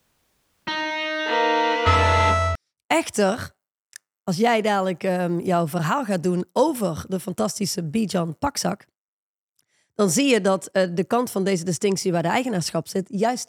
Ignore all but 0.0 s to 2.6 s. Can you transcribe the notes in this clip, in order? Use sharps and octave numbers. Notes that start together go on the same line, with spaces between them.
D#4
A#3 B4
F2 G#3 D4 E5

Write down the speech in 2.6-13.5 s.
Echter, als jij dadelijk ehm, jouw verhaal gaat doen over de fantastische Bijan Pakzak, dan zie je dat eh, de kant van deze distinctie waar de eigenaarschap zit, juist